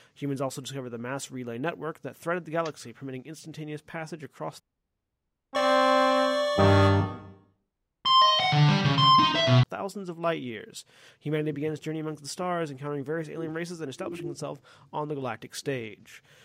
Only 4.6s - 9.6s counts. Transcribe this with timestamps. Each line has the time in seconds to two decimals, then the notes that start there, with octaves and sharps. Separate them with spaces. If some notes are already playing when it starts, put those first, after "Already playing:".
5.55 C4 D5 C#6
6.58 G2 D#3 G4 D#5
8.06 C6
8.22 D#5
8.40 F#5
8.52 D3
8.69 G3
8.85 C#3
8.98 C6
9.19 D#4
9.35 E5
9.47 B2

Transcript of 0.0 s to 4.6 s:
Humans also discovered the mass relay network that threaded the galaxy, permitting instantaneous passage across